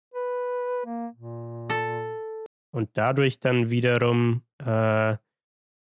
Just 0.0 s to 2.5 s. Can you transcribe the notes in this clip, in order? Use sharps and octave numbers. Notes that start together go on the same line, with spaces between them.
B4
A#3
A#2
A4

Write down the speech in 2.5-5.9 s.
und dadurch dann wiederum äh,